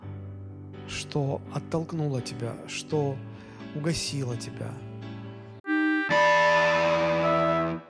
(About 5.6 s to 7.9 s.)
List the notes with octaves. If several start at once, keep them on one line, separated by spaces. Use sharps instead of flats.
D#4 G4
E2 D5 A5 B5
E5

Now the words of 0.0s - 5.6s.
Что оттолкнуло Тебя, что угасило Тебя.